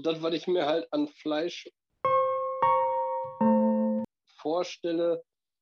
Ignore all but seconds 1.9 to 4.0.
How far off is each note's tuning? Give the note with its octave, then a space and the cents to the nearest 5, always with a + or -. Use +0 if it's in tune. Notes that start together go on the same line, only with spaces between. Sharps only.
C5 -5 C#6 -40
C5 +0 A#5 +0 C#6 +0
A3 +0 C5 +0 A#5 -35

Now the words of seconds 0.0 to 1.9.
das, was ich mir halt an Fleisch